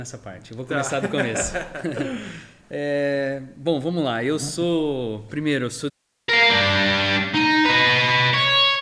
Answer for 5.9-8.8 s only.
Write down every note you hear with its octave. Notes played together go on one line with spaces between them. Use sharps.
A#4 F5
G3 D4
D#4
B4 D#5
C#5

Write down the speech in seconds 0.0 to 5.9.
nessa parte, eu vou começar tá. do começo. É, bom, vamos lá. Eu sou, primeiro, eu sou